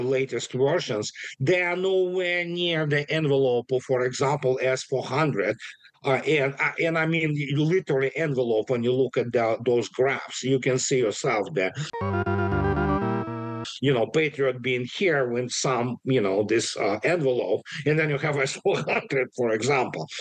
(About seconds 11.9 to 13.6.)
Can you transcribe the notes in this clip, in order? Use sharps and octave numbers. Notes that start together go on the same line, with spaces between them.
A#4
G2 C#5
F4
G2 F4
F4
D2 F4
G4
G3 F4
D4
A#2 E4
A#2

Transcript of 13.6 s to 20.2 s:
you know Patriot being here with some you know this uh, envelope, and then you have S400, for example,